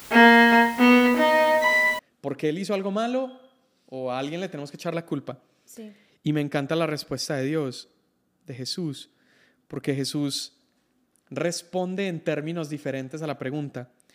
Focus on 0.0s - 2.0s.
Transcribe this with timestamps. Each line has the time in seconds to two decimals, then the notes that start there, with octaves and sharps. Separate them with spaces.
0.13 A#3
0.79 B3
1.17 D#4
1.63 B5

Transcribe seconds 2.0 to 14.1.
¿Porque él hizo algo malo o a alguien le tenemos que echar la culpa? Sí. Y me encanta la respuesta de Dios, de Jesús, porque Jesús responde en términos diferentes a la pregunta.